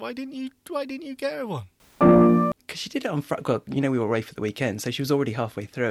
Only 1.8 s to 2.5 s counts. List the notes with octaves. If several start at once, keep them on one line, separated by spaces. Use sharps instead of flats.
F3 A#3 D4 F4 D5 D6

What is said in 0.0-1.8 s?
Why didn't you? Why didn't you get her one?